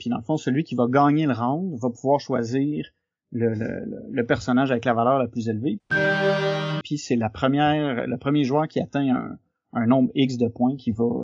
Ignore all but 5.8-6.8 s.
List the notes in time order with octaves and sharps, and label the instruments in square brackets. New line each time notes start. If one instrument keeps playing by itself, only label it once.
[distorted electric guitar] D#3 [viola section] G3 [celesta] G6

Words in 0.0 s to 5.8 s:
Puis dans le fond, celui qui va gagner le round va pouvoir choisir le, le, le- personnage avec la valeur la plus élevée.